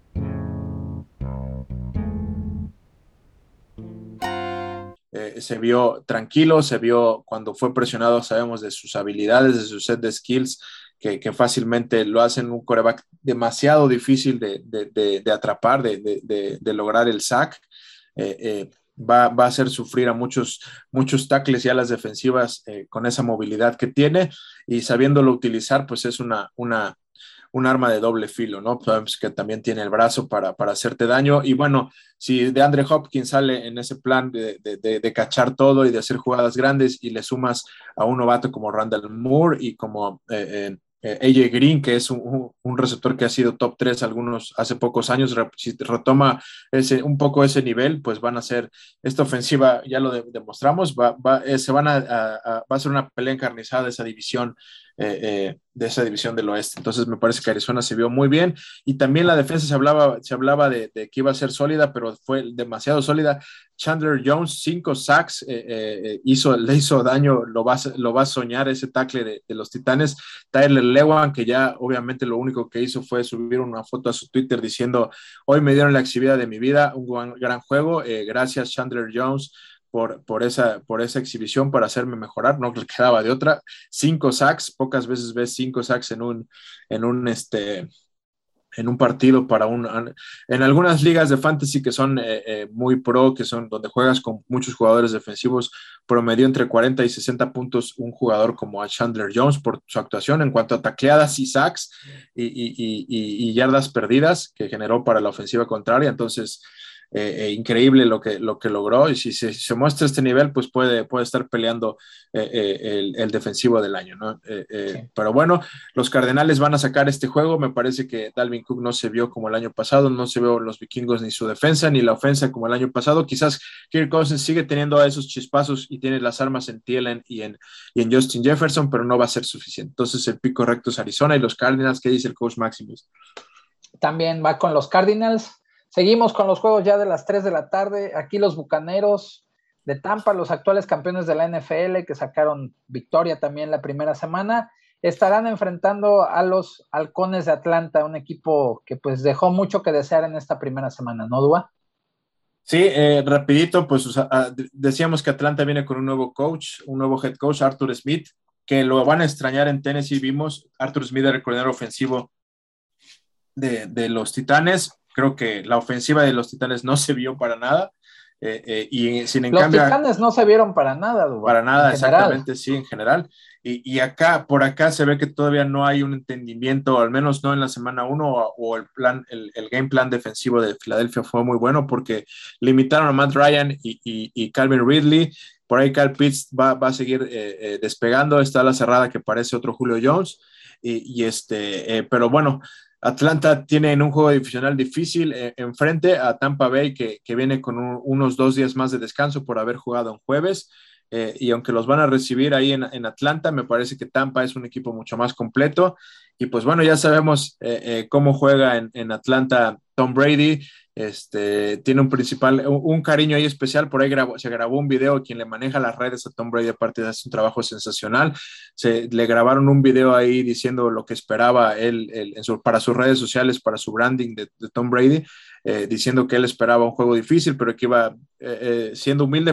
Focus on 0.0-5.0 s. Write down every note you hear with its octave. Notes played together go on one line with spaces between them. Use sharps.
F2 A2 C#3
C2
B1
F#1 E2 G#3 A3
A2 F3
G2 C4 F4 C5 F#5 A#5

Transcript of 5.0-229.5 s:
se vio tranquilo, se vio cuando fue presionado, sabemos de sus habilidades, de su set de skills, que, fácilmente lo hacen un coreback demasiado difícil de, atrapar, de, lograr el sack. Eh, eh, va, a hacer sufrir a muchos, muchos tackles y a las defensivas eh, con esa movilidad que tiene y sabiéndolo utilizar, pues es una, una, un arma de doble filo, ¿no? Sabemos que también tiene el brazo para, hacerte daño. Y bueno, si de Andre Hopkins sale en ese plan de, cachar todo y de hacer jugadas grandes y le sumas a un novato como Randall Moore y como eh, AJ Green, que es un, receptor que ha sido top 3 algunos hace pocos años, retoma ese, un poco ese nivel, pues van a ser, esta ofensiva, ya lo demostramos, va, eh, se van a, va a ser una pelea encarnizada esa división eh, eh, de esa división del oeste. Entonces me parece que Arizona se vio muy bien y también la defensa se hablaba, se hablaba de, que iba a ser sólida, pero fue demasiado sólida. Chandler Jones, cinco sacks, eh, hizo, le hizo daño, lo va, lo va a soñar ese tackle de, los Titanes. Tyler Lewan, que ya obviamente lo único que hizo fue subir una foto a su Twitter diciendo, hoy me dieron la exhibida de mi vida, un gran juego, gracias Chandler Jones por, por, esa, por esa exhibición para hacerme mejorar, no le quedaba de otra. Cinco sacks, pocas veces ves cinco sacks en un, en un, este, en un partido para un... En algunas ligas de fantasy que son eh, eh, muy pro, que son donde juegas con muchos jugadores defensivos, promedio entre 40 y 60 puntos un jugador como a Chandler Jones por su actuación en cuanto a tacleadas y sacks y, y, y yardas perdidas que generó para la ofensiva contraria. Entonces, eh, eh, increíble lo que, lo que logró y si se, muestra este nivel, pues puede, puede estar peleando eh, el, defensivo del año, ¿no? Pero bueno, los Cardenales van a sacar este juego, me parece que Dalvin Cook no se vio como el año pasado, no se vio los vikingos ni su defensa, ni la ofensa como el año pasado, quizás Kirk Cousins sigue teniendo esos chispazos y tiene las armas en Thielen y en, y en Justin Jefferson, pero no va a ser suficiente. Entonces el pico recto es Arizona y los Cardinals, ¿qué dice el coach Maximus? También va con los Cardinals. Seguimos con los juegos ya de las 3 de la tarde. Aquí los Bucaneros de Tampa, los actuales campeones de la NFL que sacaron victoria también la primera semana, estarán enfrentando a los Halcones de Atlanta, un equipo que pues dejó mucho que desear en esta primera semana, ¿no, Dua? Sí, eh, rapidito, pues decíamos que Atlanta viene con un nuevo coach, un nuevo head coach, Arthur Smith, que lo van a extrañar en Tennessee. Vimos Arthur Smith, el coordinador ofensivo de los Titanes, Creo que la ofensiva de los Titanes no se vio para nada. Eh, eh, y sin en los Titanes no se vieron para nada, Para nada, exactamente, sí, en general. Y, acá, por acá se ve que todavía no hay un entendimiento, al menos no en la semana uno, o, el plan, el, game plan defensivo de Filadelfia fue muy bueno porque limitaron a Matt Ryan y, Calvin Ridley. Por ahí Cal Pitts va, a seguir eh, despegando. Está la cerrada que parece otro Julio Jones. Y, este, pero bueno, Atlanta tiene en un juego divisional difícil eh, enfrente a Tampa Bay, que, viene con unos dos días más de descanso por haber jugado en jueves. Eh, y aunque los van a recibir ahí en, Atlanta, me parece que Tampa es un equipo mucho más completo. Y pues bueno, ya sabemos eh, cómo juega en, en, Atlanta Tom Brady. Este, tiene un principal, un, cariño ahí especial. Por ahí se grabó un video. Quien le maneja las redes a Tom Brady, aparte de hacer un trabajo sensacional, se le grabaron un video ahí diciendo lo que esperaba él, para sus redes sociales, para su branding de, Tom Brady, eh, diciendo que él esperaba un juego difícil, pero que iba eh, eh, siendo humilde,